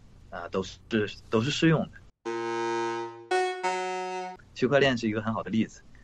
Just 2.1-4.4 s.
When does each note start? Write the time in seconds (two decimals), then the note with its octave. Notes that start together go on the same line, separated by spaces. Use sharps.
2.26 A#2
3.31 F#4
3.64 F#3